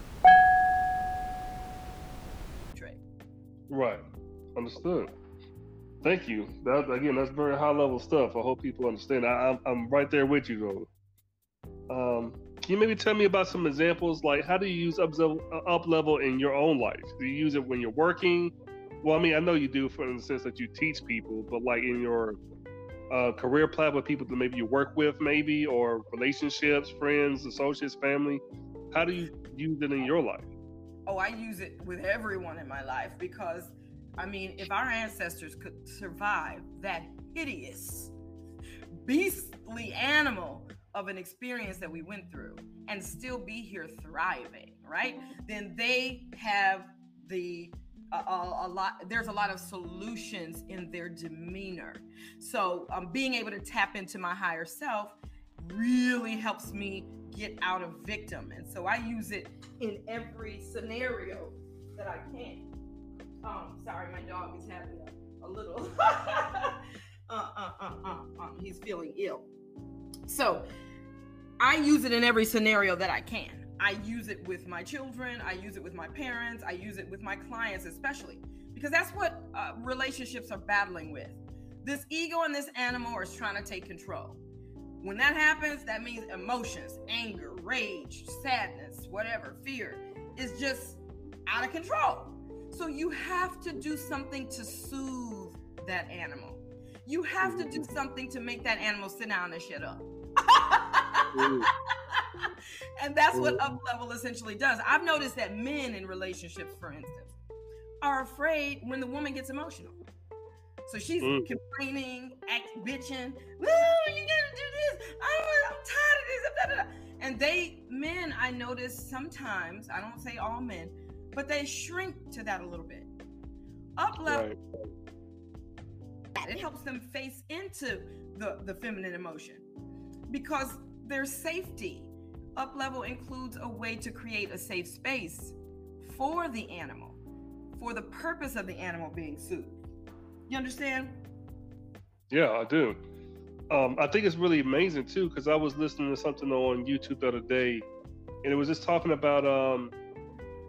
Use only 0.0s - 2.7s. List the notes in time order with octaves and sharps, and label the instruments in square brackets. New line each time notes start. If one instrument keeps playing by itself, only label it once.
[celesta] F#5 G#6